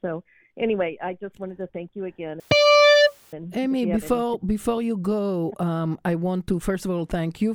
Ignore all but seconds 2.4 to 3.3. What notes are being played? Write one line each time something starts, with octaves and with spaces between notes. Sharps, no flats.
D5